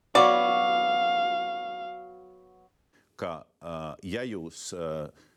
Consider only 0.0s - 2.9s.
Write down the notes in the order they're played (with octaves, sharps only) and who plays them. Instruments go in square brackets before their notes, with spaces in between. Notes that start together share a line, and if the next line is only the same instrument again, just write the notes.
[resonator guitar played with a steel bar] F#3 B3 F#4 [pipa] D5 [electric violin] F5